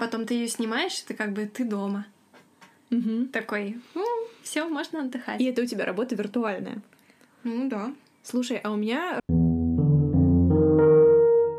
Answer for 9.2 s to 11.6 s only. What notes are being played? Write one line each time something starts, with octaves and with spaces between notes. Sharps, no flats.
E2
D3
F2
D#3
A#4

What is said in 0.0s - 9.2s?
потом ты ее снимаешь, ты как бы ты дома. Мгм. Такой, ну, все, можно отдыхать. И это у тебя работа виртуальная. Ну да. Слушай, а у меня